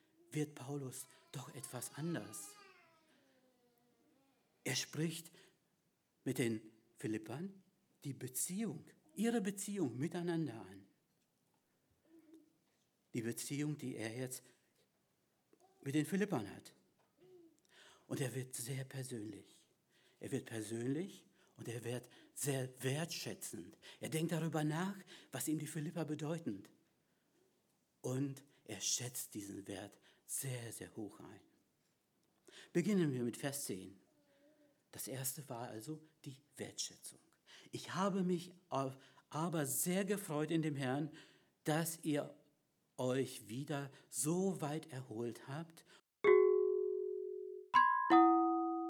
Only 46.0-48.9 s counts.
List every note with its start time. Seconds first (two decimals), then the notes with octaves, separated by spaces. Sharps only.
46.24 F#4 G#4
47.74 B5 C6 G#6
48.10 E4 F#5 D#6